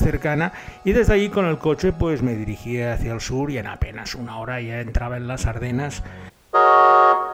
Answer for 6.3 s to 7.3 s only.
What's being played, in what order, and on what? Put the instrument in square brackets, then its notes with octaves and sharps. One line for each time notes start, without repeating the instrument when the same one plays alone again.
[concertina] F#4 G#4 A#4 C#5 D#5